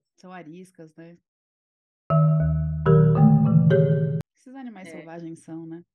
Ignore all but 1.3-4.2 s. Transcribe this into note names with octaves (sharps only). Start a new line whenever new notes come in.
D#3 E5
D#2
A#2 D#3 F#3 G4 A#4
D3 D#3 G#3 A3
A#2 C#3 E3
D#3 G4 G#4 C#5 G6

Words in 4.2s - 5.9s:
Esses animais É, selvagens são, né?